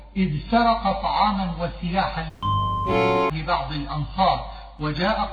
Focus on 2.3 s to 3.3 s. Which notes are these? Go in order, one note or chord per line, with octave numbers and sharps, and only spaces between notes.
G1 F2 C6
A#2 F#3 G3 C#4 F4 A4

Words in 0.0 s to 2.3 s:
إذ سرق طعاما وسلاحا